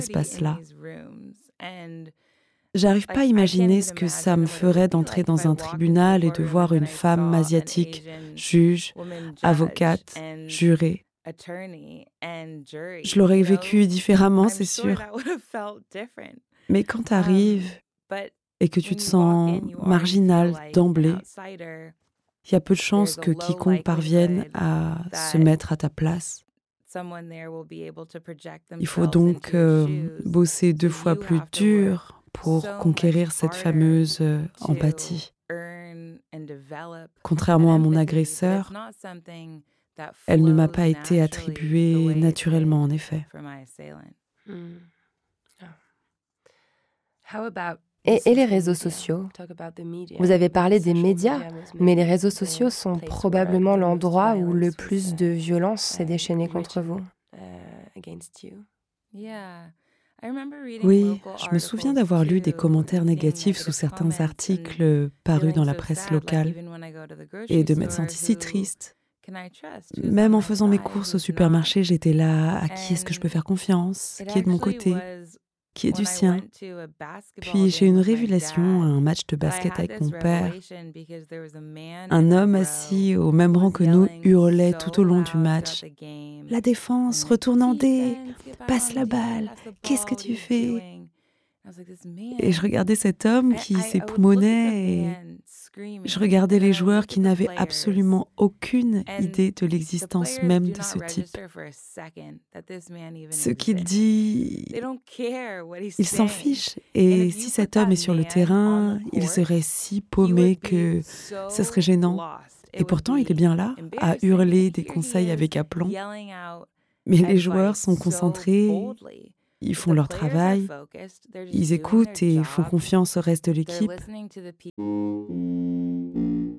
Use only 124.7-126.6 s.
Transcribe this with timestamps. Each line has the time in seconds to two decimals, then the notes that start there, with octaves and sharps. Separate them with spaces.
124.78 G#2
125.29 F2
126.14 A#1